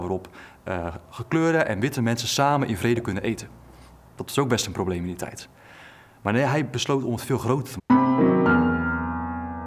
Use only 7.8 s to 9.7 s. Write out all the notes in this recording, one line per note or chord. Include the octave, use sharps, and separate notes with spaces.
C3 B5
D#3 F#3
E2 F6